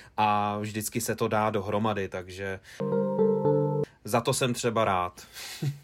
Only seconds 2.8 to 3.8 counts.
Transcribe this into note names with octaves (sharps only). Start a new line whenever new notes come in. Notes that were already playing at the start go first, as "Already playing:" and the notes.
Already playing: D3 G3 A#4 C5
G3 A#4
G3 A4
D3 A4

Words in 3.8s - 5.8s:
za to jsem třeba rád.